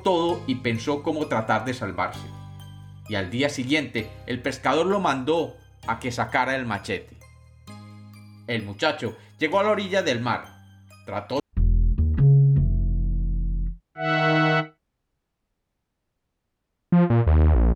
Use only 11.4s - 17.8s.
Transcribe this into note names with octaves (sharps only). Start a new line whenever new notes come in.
E1
D#2
C#3 C4
F1 E3
D#3 E5 F#5
F3
A#2
D#2
A#1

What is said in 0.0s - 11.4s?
todo y pensó cómo tratar de salvarse. Y al día siguiente el pescador lo mandó a que sacara el machete. El muchacho llegó a la orilla del mar, trató